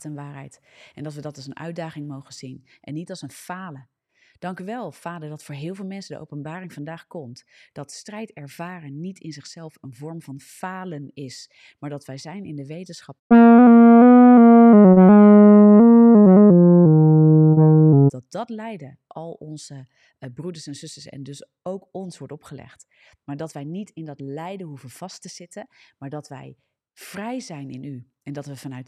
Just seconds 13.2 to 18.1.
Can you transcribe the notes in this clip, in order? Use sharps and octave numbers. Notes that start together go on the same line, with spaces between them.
A#3
B3
A#3
B3
A#3
G#3
F#3
F#3
G#3
A#3
G#3
F#3
G#3
F3
D#3
D#3
C#3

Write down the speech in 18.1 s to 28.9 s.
dat dat lijden al onze uh, broeders en zusters en dus ook ons wordt opgelegd. Maar dat wij niet in dat lijden hoeven vast te zitten, maar dat wij vrij zijn in u. En dat we vanuit